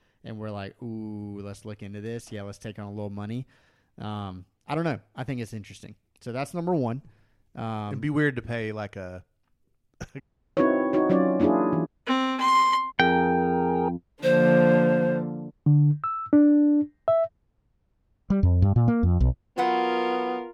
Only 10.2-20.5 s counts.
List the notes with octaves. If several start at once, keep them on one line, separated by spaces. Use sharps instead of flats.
C4 D#4 E4 F#4 B4 C#5
D#4 F#4 C#5
F#3 C#4 F4 D5
A#3 D4 E4 F4 G#4
E3
C4
C6
F2 G#4 A#4 G5
D3 F3 A#3 C5
D3
E6
D4
E5
G3
F2
G2
A#2
A#3
F2
B1
F#3 B3 F4 A#4 B4 F#5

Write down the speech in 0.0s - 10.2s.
and we're like, ooh, let's look into this. Yeah, let's take on a little money. Um, I don't know. I think it's interesting. So that's number one. Um, It'd be weird to pay like a a